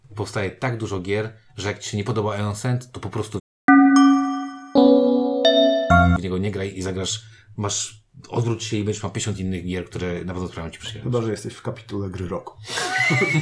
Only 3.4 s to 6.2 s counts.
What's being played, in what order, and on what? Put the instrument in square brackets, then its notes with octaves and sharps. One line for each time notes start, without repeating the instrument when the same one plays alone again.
[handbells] C#4
D6
[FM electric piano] B3 C#4
[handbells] E5
[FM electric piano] F2 F5 C#6 [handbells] F6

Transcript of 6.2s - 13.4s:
w niego nie graj i zagrasz, masz, odwróć się i będziesz miał 50 innych gier, które na pewno sprawią ci przyjemność. Chyba, że jesteś w kapitule gry roku.